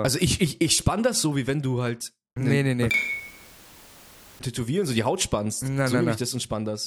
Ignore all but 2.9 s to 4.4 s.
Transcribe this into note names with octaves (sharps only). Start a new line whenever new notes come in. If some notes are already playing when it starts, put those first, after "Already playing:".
C#7 D7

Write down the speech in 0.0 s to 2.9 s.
Also ich, ich, ich spann das so, wie wenn du halt Nee, nee, nee.